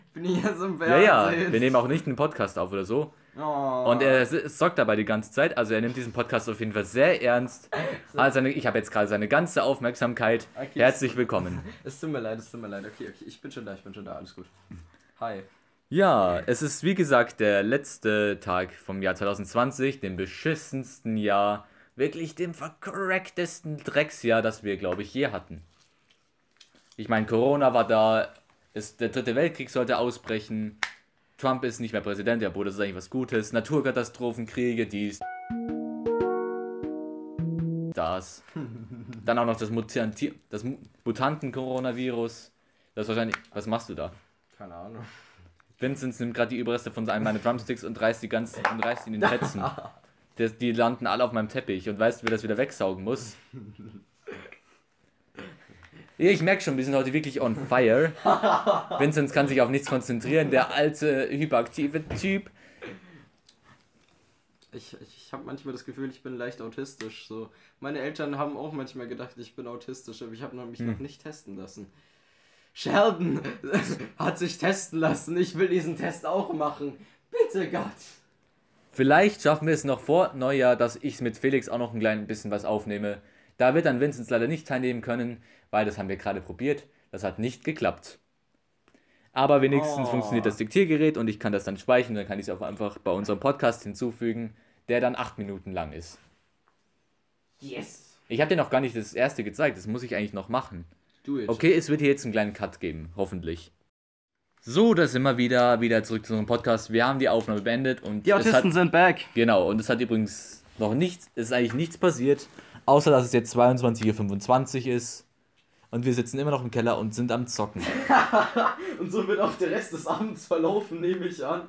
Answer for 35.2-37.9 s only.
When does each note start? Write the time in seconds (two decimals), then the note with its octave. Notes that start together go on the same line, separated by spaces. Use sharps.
35.21 F#5
35.50 A#3
35.69 D#4
36.06 A#4
36.20 F#4
36.83 D#4
37.39 E3
37.59 E3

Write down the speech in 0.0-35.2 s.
Bin ich jetzt im Ja, Fernsehen? ja, wir nehmen auch nicht einen Podcast auf oder so. Oh. Und er sorgt dabei die ganze Zeit, also er nimmt diesen Podcast auf jeden Fall sehr ernst. Also ich habe jetzt gerade seine ganze Aufmerksamkeit. Okay. Herzlich willkommen. Es tut mir leid, es tut mir leid. Okay, okay, ich bin schon da, ich bin schon da, alles gut. Hi. Ja, es ist wie gesagt der letzte Tag vom Jahr 2020, dem beschissensten Jahr, wirklich dem vercracktesten Drecksjahr, das wir, glaube ich, je hatten. Ich meine, Corona war da, ist, der dritte Weltkrieg sollte ausbrechen, Trump ist nicht mehr Präsident, ja, Bruder, das ist eigentlich was Gutes, Naturkatastrophen, Kriege, dies,